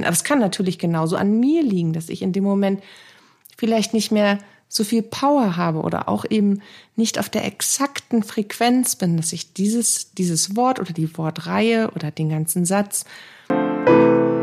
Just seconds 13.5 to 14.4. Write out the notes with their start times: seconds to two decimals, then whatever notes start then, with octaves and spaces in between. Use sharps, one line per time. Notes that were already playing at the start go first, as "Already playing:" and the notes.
Already playing: D3 F3 A3 C4 C5
13.87 C3 E3 A3 B4